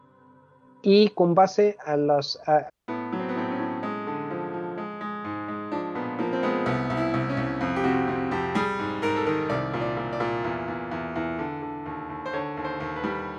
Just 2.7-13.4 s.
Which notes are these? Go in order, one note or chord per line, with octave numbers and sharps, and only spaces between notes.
A2 B3
F#3
C4
B3
A2 C4
C#4
A2
G#3
D3
F3
F3
G#3
G#3
G#2
G#3
F3 D4
A#2 B3
F3 A#3
C4
G#3 B3
C2 B3
C2
E4
C2
C#4
C2
F2
G4
C3 F#4
C3
F2 G4
G3 G#4
G#2
G#2 A#4
A4
D#3 A#4
C2 D5
A#2
D5
A#2
D5
A#2
E2
E2
E2
E2
D3
D3
D#2
D#2
C5
D3 C#5
D#2
C5
D#2
B4
G3